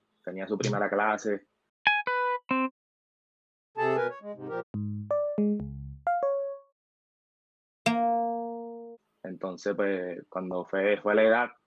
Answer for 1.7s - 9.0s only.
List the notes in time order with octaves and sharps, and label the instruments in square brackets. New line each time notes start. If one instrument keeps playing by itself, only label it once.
[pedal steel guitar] G#5
B4
C4
[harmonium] C3 G#4 A4 A5
B2 A#4 B4 G#5
C#5
G#3
G#2 C3
A#2 F3 G4 A#4
[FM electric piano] G#2
D5
G#3
C#2
F5
C#5
[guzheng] A#3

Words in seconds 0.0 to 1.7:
tenía su primera clase,